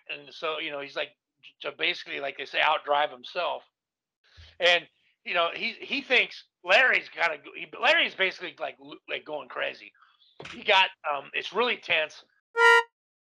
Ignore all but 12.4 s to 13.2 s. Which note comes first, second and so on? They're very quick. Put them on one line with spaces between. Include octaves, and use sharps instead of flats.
A#4 B5 A#5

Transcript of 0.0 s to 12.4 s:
And so, you know, he's like, to basically, like they say, outdrive himself. And, you know, he, he thinks Larry's kind of, Larry's basically like, like going crazy. He got, um, it's really tense